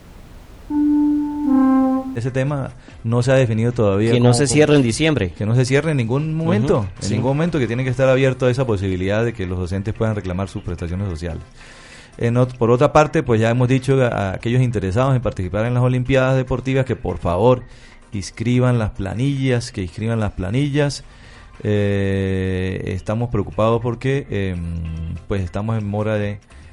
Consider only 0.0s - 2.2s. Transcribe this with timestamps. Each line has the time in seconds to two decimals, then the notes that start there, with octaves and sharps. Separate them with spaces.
0.70 D4
1.45 C4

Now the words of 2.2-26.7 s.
ese tema, no se ha definido todavía. que no se cómo- cierre en diciembre. que no se cierre en ningún momento, en sí. ningún momento que tiene que estar abierto a esa posibilidad de que los docentes puedan reclamar sus prestaciones sociales. En ot- por otra parte, pues ya hemos dicho a, a aquellos interesados en participar en las Olimpiadas Deportivas que por favor inscriban las planillas, que inscriban las planillas. Eh, estamos preocupados porque em, pues estamos en mora de